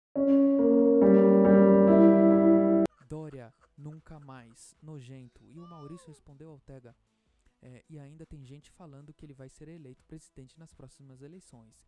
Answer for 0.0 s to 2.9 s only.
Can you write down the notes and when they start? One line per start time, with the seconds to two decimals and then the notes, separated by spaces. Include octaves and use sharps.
0.16 C#4
0.59 A#3
1.01 G3
1.45 G3
1.87 E4
2.31 E4